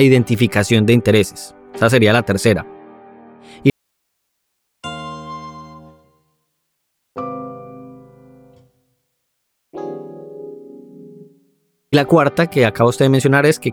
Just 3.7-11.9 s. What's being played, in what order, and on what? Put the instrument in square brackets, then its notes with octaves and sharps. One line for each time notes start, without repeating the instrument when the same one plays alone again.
[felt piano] D#2 [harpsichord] F5 [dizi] C6
[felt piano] G#1 C3 B4 F5 D6
[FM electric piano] D#3 F3 G3 B3 C#4 G#4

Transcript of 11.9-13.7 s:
la cuarta que acaba usted de mencionar es que